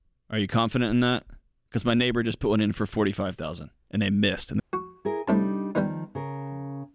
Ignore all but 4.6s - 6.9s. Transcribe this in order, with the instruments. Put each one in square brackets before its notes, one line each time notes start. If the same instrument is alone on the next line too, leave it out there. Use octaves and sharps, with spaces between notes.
[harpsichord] F#4
[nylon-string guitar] E4 G#4 A#4
[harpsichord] A2 C3 A5 [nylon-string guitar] G3 D4 D#4
[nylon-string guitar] D#3 F3 [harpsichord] G3 B3 D#4
[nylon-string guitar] C#3 A#4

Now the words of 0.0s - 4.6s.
Are you confident in that? Because my neighbor just put one in for forty five thousand, and they missed, and